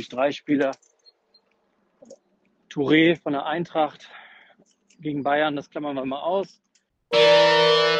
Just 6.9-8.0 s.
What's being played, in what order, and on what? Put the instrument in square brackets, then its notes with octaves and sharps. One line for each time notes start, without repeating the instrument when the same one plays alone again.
[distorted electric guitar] E3 [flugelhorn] A#4 [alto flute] D5